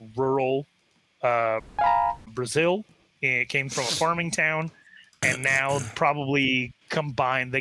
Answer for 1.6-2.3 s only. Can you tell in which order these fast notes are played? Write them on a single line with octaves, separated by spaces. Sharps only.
G#5 F5 B5 A#5